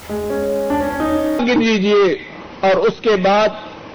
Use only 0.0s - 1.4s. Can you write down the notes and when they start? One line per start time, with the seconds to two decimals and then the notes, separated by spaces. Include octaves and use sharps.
0.09 G#3
0.30 C#4
0.70 D4
0.80 C#4
0.90 C#4
1.00 D#4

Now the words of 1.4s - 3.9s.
گن لیجیے اور اس کے بعد